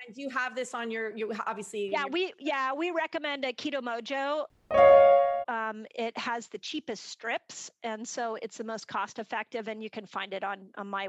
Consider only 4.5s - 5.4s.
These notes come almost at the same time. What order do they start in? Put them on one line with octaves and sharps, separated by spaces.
D#5 C#5 F5